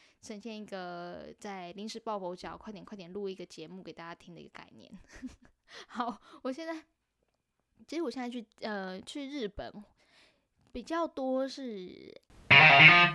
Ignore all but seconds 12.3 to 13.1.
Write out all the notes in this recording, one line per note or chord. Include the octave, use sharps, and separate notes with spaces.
C#3
D#3
C#3
D#3
F3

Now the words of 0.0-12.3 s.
呈现一个在临时抱佛脚，快点快点录一个节目给大家听的一个概念。好，我现在其实我现在去呃去日本。比较多是